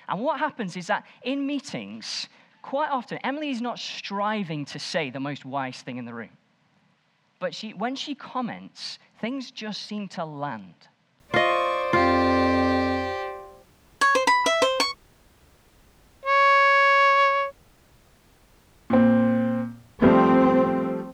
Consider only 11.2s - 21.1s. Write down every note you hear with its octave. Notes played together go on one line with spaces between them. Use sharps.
F4 C5 D5 D#5 C#6
F2 F4 G4
C#5
C5
B5
E5
C5
C#6
C#5
A#2 C4
F3 G3 A3 C4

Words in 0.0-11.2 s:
And what happens is that in meetings, quite often, Emily is not striving to say the most wise thing in the room. But she, when she comments, things just seem to land.